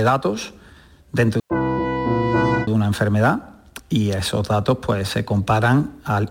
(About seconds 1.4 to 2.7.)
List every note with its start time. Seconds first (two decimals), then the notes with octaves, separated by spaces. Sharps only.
1.50 C2 B4
1.78 C2
2.06 A#2
2.34 C2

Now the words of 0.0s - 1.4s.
datos dentro